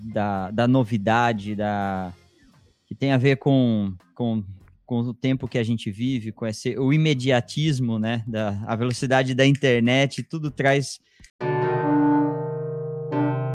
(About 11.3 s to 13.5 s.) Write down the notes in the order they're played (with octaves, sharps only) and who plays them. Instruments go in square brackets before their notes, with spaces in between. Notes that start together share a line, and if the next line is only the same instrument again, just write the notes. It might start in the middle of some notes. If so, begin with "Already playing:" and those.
[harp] B2 D3
C3 D#3
[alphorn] D4
[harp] C3 [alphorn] D4